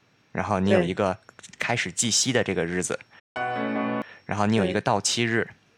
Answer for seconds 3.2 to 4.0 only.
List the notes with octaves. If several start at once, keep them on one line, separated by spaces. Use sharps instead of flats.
B2 F#5
A3 C#4
B2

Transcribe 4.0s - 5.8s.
然后你有一个到期日，